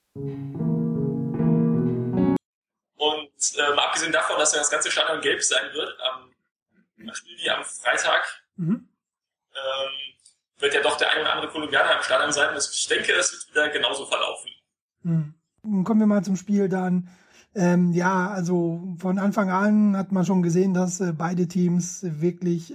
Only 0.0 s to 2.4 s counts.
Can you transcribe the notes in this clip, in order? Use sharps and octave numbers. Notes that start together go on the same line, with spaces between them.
C#3
E3 A#3
C#3
E3
A#3
B2
F#3 C#4